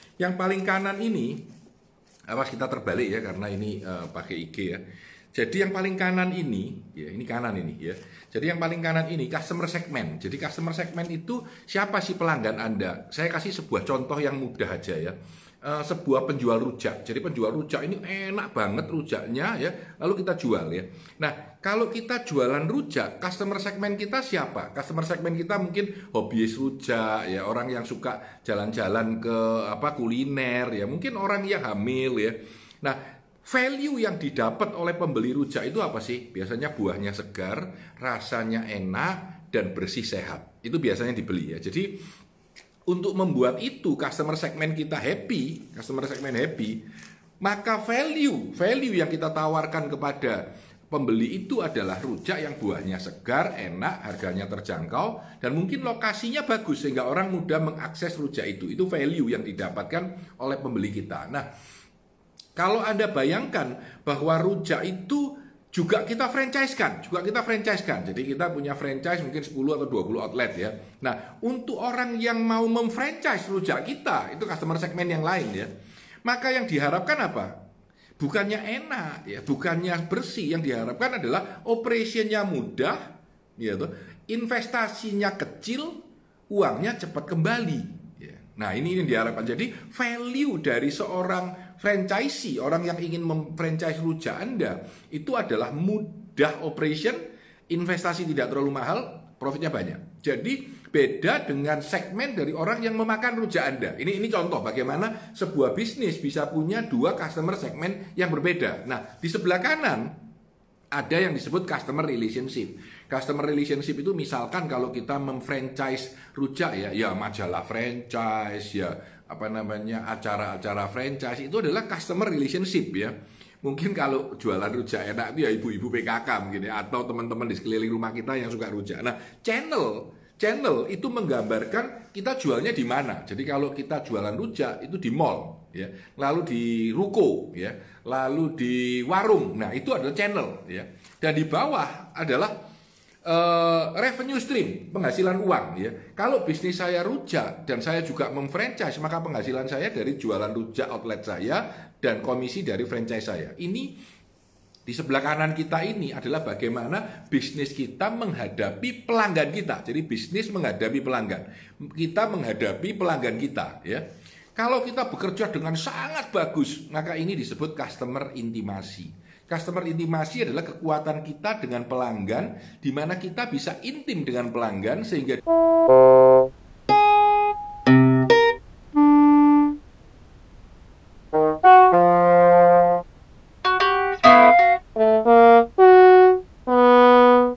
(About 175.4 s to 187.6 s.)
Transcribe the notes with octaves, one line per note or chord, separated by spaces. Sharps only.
E4
C3
G#4
C3
A#4
D4
D#3
F#4
F3
F#4
F#4 G4
A3 B3 E4 F5
F#4
A3
A#3
F#4
B3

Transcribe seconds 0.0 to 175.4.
Yang paling kanan ini, awas kita terbalik ya karena ini uh, pakai IG ya. Jadi yang paling kanan ini, ya ini kanan ini ya. Jadi yang paling kanan ini customer segment. Jadi customer segment itu siapa sih pelanggan Anda? Saya kasih sebuah contoh yang mudah aja ya. Uh, sebuah penjual rujak. Jadi penjual rujak ini enak banget rujaknya ya. Lalu kita jual ya. Nah, kalau kita jualan rujak, customer segment kita siapa? Customer segment kita mungkin hobiis rujak ya, orang yang suka jalan-jalan ke apa kuliner ya, mungkin orang yang hamil ya. Nah, Value yang didapat oleh pembeli rujak itu apa sih? Biasanya buahnya segar, rasanya enak, dan bersih sehat. Itu biasanya dibeli ya. Jadi untuk membuat itu customer segment kita happy, customer segment happy, maka value, value yang kita tawarkan kepada pembeli itu adalah rujak yang buahnya segar, enak, harganya terjangkau, dan mungkin lokasinya bagus sehingga orang mudah mengakses rujak itu. Itu value yang didapatkan oleh pembeli kita. Nah, kalau Anda bayangkan bahwa rujak itu juga kita franchise-kan, juga kita franchise-kan. Jadi kita punya franchise mungkin 10 atau 20 outlet ya. Nah, untuk orang yang mau memfranchise rujak kita, itu customer segmen yang lain ya. Maka yang diharapkan apa? Bukannya enak ya, bukannya bersih, yang diharapkan adalah operationnya mudah, ya tuh, investasinya kecil, uangnya cepat kembali. Nah, ini yang diharapkan. Jadi value dari seorang franchisee, orang yang ingin memfranchise rujak Anda, itu adalah mudah operation, investasi tidak terlalu mahal, profitnya banyak. Jadi beda dengan segmen dari orang yang memakan rujak Anda. Ini ini contoh bagaimana sebuah bisnis bisa punya dua customer segmen yang berbeda. Nah, di sebelah kanan ada yang disebut customer relationship. Customer relationship itu misalkan kalau kita memfranchise rujak ya, ya majalah franchise ya, apa namanya acara-acara franchise itu adalah customer relationship ya. Mungkin kalau jualan rujak enak itu ya ibu-ibu PKK mungkin ya atau teman-teman di sekeliling rumah kita yang suka rujak. Nah, channel channel itu menggambarkan kita jualnya di mana. Jadi kalau kita jualan rujak itu di mall, ya, lalu di ruko, ya, lalu di warung. Nah itu adalah channel, ya. Dan di bawah adalah uh, revenue stream, penghasilan uang ya. Kalau bisnis saya rujak dan saya juga memfranchise, maka penghasilan saya dari jualan rujak outlet saya dan komisi dari franchise saya. Ini di sebelah kanan kita ini adalah bagaimana bisnis kita menghadapi pelanggan kita. Jadi bisnis menghadapi pelanggan. Kita menghadapi pelanggan kita ya. Kalau kita bekerja dengan sangat bagus, maka ini disebut customer intimasi. Customer intimasi adalah kekuatan kita dengan pelanggan, di mana kita bisa intim dengan pelanggan sehingga